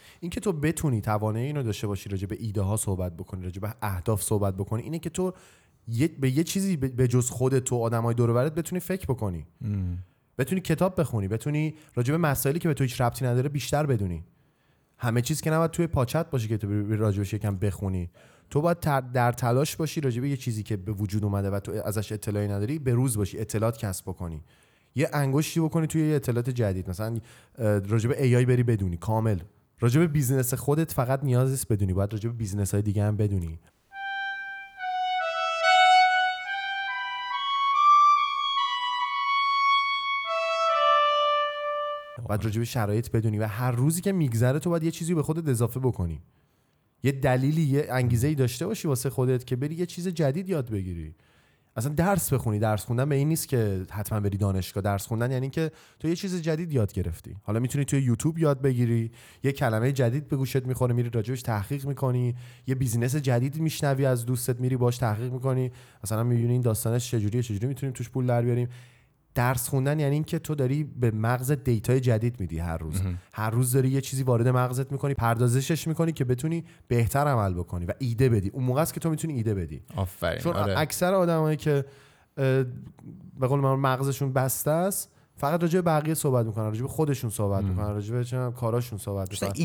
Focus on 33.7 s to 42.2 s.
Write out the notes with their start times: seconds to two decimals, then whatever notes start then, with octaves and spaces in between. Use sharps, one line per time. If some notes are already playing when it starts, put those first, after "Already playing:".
33.94 G5
34.78 F#5
35.20 E5
35.63 F#5
36.46 G5
36.89 B5
37.32 C#6
37.74 D6
38.16 C#6
38.58 B5
39.00 C#6
40.27 E5
40.69 D5
41.54 D5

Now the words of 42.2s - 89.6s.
باید راجع به شرایط بدونی و هر روزی که میگذره تو باید یه چیزی به خودت اضافه بکنی. یه دلیلی یه انگیزه ای داشته باشی واسه خودت که بری یه چیز جدید یاد بگیری. اصلا درس بخونی درس خوندن به این نیست که حتما بری دانشگاه. درس خوندن یعنی که تو یه چیز جدید یاد گرفتی. حالا می‌تونی توی یوتیوب یاد بگیری یه کلمه جدید به گوشت می‌خوره میری راجبش تحقیق می‌کنی یه business جدید میشنوی از دوستت میری باش تحقیق می‌کنی. مثلا می‌بینی این داستانش چجوریه چجوری می‌تونیم توش پول در بیاریم. درس خوندن یعنی اینکه تو داری به مغز data ی جدید میدی هر روز. هر روز داری یه چیزی وارد مغزت می‌کنی پردازشش می‌کنی که بتونی بهتر عمل بکنی و ایده بدی. اون موقع است که تو می‌تونی ایده بدی. آفرین. چون آره. اکثر آدمایی که به قول من مغزشون بسته است فقط راجع به بقیه صحبت می‌کنن راجع به خودشون صحبت می‌کنن راجع به چه کاراشون صحبت اصلا می‌کنن.